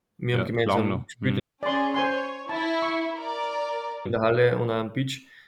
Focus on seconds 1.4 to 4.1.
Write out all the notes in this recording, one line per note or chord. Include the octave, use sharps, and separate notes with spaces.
C#4 G#4 D5 C6
C5 C#5 G#5 C6
E4 A5
C#6
A#4 D5